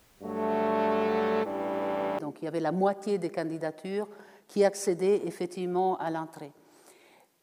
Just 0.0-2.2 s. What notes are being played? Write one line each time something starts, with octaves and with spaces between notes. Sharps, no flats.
G2 D3 F#3 A3
A1 G2 E3 G3 D4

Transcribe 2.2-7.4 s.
Donc il y avait la moitié des candidatures qui accédaient effectivement à l'entrée